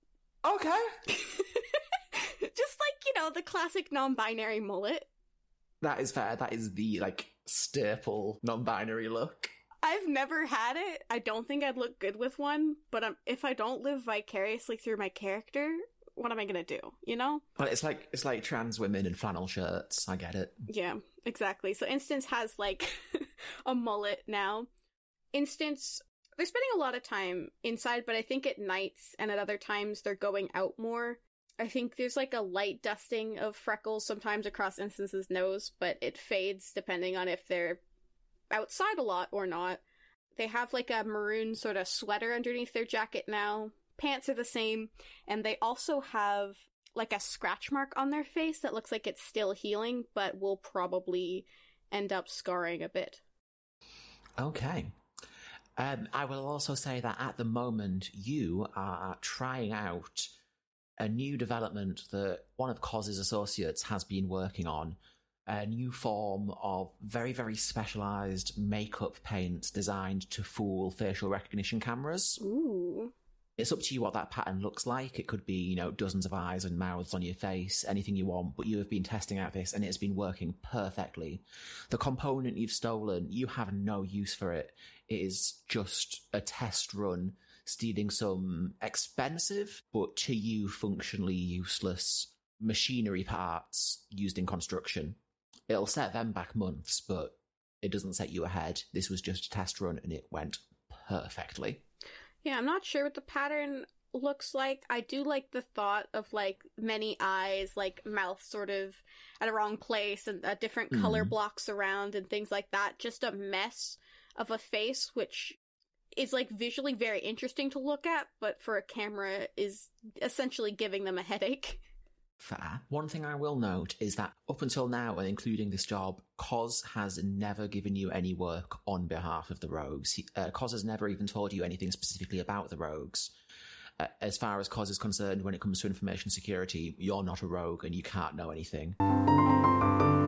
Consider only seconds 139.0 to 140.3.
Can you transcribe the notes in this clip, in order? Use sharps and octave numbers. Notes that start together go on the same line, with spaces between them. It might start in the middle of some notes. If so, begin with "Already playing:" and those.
Already playing: G2 A5
C4
D3 A#5
C6
C4 A#5
C4 C6
G2 D6
D3 D6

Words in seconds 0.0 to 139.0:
Okay. just like, you know, the classic non binary mullet. That is fair. That is the like staple non-binary look. I've never had it. I don't think I'd look good with one, but um, if I don't live vicariously through my character, what am I gonna do? You know? Well, it's like it's like trans women in flannel shirts. I get it. Yeah, exactly. So Instance has like a mullet now. Instance, they're spending a lot of time inside, but I think at nights and at other times they're going out more. I think there's like a light dusting of freckles sometimes across Instance's nose, but it fades depending on if they're outside a lot or not. They have like a maroon sort of sweater underneath their jacket now. Pants are the same, and they also have like a scratch mark on their face that looks like it's still healing, but will probably end up scarring a bit. Okay. Um, I will also say that at the moment you are trying out a new development that one of Coz's associates has been working on. A new form of very, very specialized makeup paint designed to fool facial recognition cameras. Ooh. It's up to you what that pattern looks like. It could be, you know, dozens of eyes and mouths on your face, anything you want, but you have been testing out this and it's been working perfectly. The component you've stolen, you have no use for it. It is just a test run, stealing some expensive, but to you functionally useless machinery parts used in construction. It'll set them back months, but It doesn't set you ahead. This was just a test run and it went perfectly. Yeah, I'm not sure what the pattern looks like. I do like the thought of like many eyes, like mouth sort of at a wrong place and uh, different color blocks around and things like that. Just a mess of a face, which is like visually very interesting to look at, but for a camera is essentially giving them a headache. Fair. One thing I will note is that up until now, and including this job, Cos has never given you any work on behalf of the rogues. He, uh, Cos has never even told you anything specifically about the rogues. Uh, as far as Cos is concerned, when it comes to information security, you're not a rogue and you can't know anything.